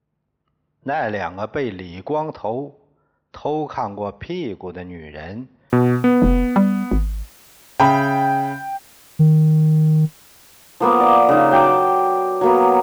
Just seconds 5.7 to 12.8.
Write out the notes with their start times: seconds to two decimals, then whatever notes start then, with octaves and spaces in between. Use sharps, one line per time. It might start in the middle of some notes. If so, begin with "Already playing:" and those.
5.73 B2
6.04 B3
6.22 F1
6.56 G3
6.91 G#1
7.80 C#3 E5 G5 B5
9.19 D#3
10.80 F3 A#3 B3
11.00 D5 A#5
11.29 C#3 D#4
11.51 F#3 G5 A5 D6
12.41 F#3 A#3 B3